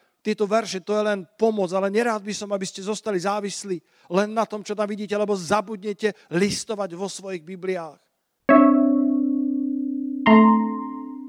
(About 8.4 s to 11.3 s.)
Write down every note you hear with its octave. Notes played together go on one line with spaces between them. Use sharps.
C4 D4 C#5 E5
A3 A#5 C6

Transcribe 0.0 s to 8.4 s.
Tieto verše, to je len pomoc, ale nerád by som, aby ste zostali závislí len na tom, čo tam vidíte, lebo zabudnete listovať vo svojich Bibliách.